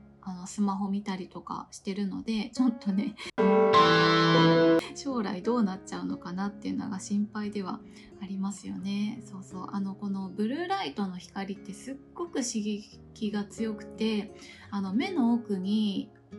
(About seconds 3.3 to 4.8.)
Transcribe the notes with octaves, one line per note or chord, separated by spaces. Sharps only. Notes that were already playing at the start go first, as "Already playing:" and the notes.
G3 A3
E3 C6
E4 B4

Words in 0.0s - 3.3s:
あのスマホ見たりとかしてるのでちょっとね